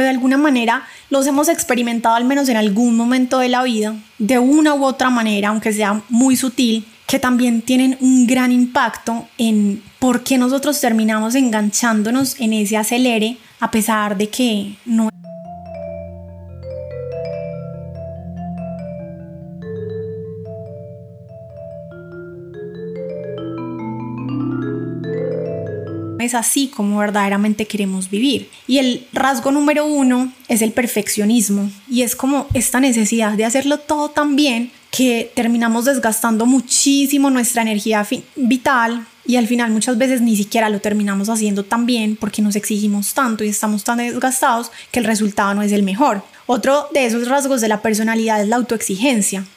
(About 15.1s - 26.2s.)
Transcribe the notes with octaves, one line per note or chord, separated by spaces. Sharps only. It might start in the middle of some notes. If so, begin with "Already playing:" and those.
Already playing: F3
D3 E5
F2 F5
F3 E5
D5
F2 E5
F2
F2
C3
C5
F2 D5
C3 B4
E3 E5
D5
E3 E5
C3
F2
F2 E5
F3
F3 F5
C3 E5
D3 D5
E2
D3
F3
G#2 A4
G#4
E3
A4
E3
G#2
B2 E5
E2 D5
E2
B2
F2 E5
E3 D5
E5
E3 D5
E3 F4
E2 F4
C3
F3 G#4
F3 A4
E2 C5
D5
B2
G#4
E2 E4
E2 B3
B2 A3
B2 B3
B2 C4
D4
B2 E4
F4
E3 G#4
E3
E3 A4
B4
C5
E3
D5
G#2 E5
E3 G#4
G#2 E4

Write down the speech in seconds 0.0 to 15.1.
de alguna manera los hemos experimentado al menos en algún momento de la vida, de una u otra manera, aunque sea muy sutil, que también tienen un gran impacto en por qué nosotros terminamos enganchándonos en ese acelere a pesar de que no